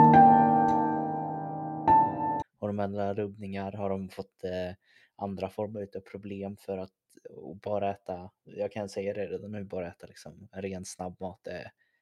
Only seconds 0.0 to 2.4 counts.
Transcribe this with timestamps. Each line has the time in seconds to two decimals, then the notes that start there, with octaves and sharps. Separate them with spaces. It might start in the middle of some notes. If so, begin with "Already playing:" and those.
Already playing: D#3 A#3 A5
0.14 G5
1.88 A5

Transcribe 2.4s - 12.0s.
hormonella rubbningar, har de fått eh, andra former av problem för att eh, bara äta, jag kan säga det redan nu, bara äta liksom ren snabbmat, eh,